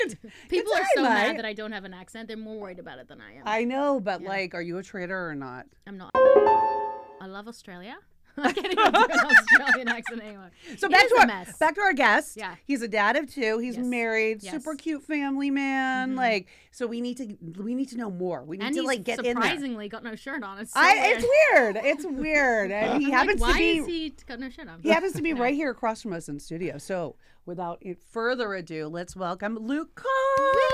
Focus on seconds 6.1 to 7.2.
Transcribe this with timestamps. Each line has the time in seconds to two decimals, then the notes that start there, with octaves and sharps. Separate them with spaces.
6.15 C5
6.25 C#5
6.36 G#4
6.46 A5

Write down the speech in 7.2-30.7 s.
I love Australia. I can't even do an Australian accent anymore. So It back is to a our mess. back to our guest. Yeah. he's a dad of two. He's Yes. married, Yes. Mm-hmm. super cute family man. Like, so we need to we need to know more. We need and to like get in there. surprisingly got no shirt on. It's so I, weird. it's weird. It's weird, and he I'm happens like, to be. is he got no shirt on? He happens to be right here across from us in studio. So, without it- further ado, let's welcome Luke Cook.